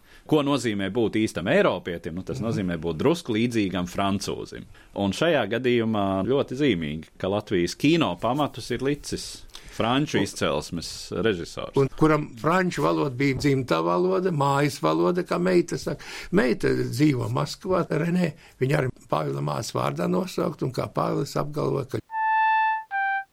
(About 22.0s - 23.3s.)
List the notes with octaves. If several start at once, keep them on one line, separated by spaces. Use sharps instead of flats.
A5
G5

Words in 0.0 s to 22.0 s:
ko nozīmē būt īstam Eiropietim, nu, tas mhm. nozīmē būt drusku līdzīgam francūzim. Un šajā gadījumā ļoti zīmīgi, ka Latvijas kino pamatus ir licis franču izcelsmes režisors. Un kuram franču valoda bija dzimtā valoda, mājas valoda, kā meita saka. Meita dzīvo Maskavā, Renē, viņa arī Pāvila māsas vārdā nosaukt, un kā Pāvils apgalvo, ka